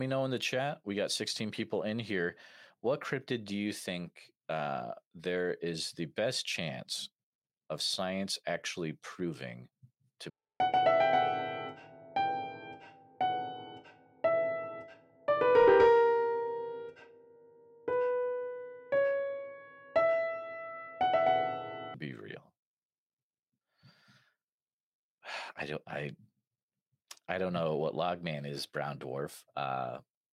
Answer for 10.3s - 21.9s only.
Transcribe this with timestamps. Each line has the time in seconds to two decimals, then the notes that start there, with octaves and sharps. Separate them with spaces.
10.60 F#5
10.74 F#5
10.86 E5
11.00 G5
11.13 F#5
12.16 G5
13.21 F#5
14.24 E5
15.28 D5
15.41 B4
15.55 A#4
15.67 G4
15.80 A#4
17.88 B4
18.92 C#5
19.96 E5
21.01 F#5
21.13 E5
21.26 F#5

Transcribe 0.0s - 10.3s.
me know in the chat. We got 16 people in here. What cryptid do you think uh, there is the best chance of science actually proving to